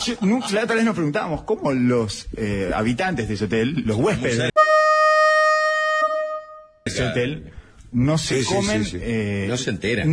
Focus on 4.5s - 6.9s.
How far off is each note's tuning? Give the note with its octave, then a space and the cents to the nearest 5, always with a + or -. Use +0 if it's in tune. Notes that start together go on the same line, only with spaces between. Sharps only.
D#5 -10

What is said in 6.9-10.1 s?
ese hotel, no se Sí, sí, comen. sí, sí. eh, No se enteran.